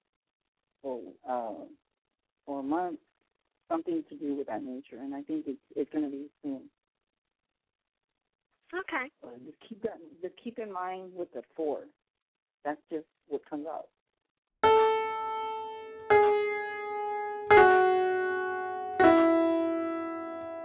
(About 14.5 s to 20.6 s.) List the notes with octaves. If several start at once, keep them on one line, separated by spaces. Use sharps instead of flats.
A4
G#4
G#4
F#4
F#4
E4